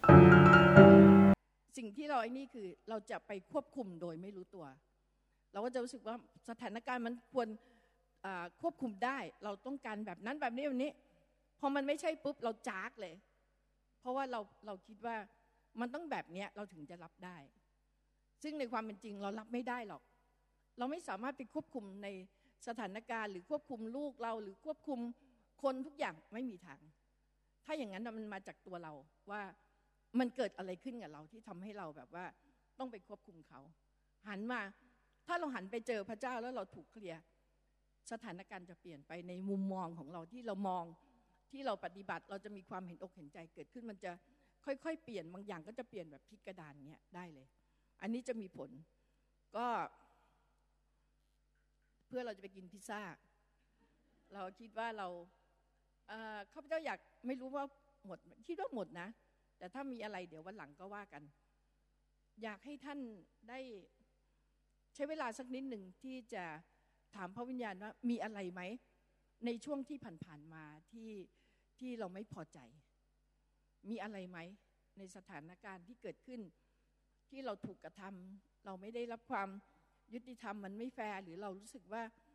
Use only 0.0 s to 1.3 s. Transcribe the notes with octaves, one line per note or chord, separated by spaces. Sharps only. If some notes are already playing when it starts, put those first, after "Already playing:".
E6
F#2 D3 F3 D#6
F6
E6
F6
G2 E3 G3 F6